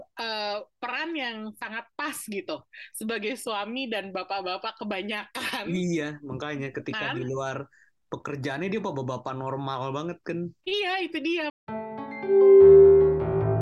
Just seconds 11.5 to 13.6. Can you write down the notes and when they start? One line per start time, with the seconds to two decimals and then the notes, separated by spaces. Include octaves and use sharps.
11.68 A3
11.98 C#4
12.11 C7
12.22 G4
12.41 C5
12.60 D#2
12.85 F4
13.00 C#4
13.20 A1
13.41 A2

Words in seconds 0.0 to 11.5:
eh, peran yang sangat pas gitu sebagai suami dan bapak-bapak kebanyakan. iya makanya ketika Kan? di luar pekerjaannya dia bapak-bapak normal banget kan Iya itu dia.